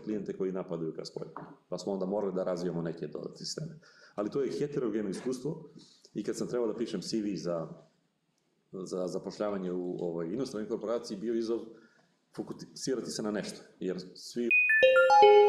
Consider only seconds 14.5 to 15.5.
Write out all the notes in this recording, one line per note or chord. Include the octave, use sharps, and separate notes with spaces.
D#7
A6
C5
F6
G#5
G#4